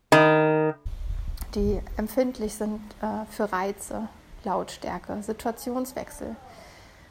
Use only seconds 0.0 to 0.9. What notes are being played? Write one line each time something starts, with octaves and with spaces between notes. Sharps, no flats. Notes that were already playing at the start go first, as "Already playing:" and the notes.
D#3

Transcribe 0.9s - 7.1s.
die empfindlich sind äh, für Reize, Lautstärke, Situationswechsel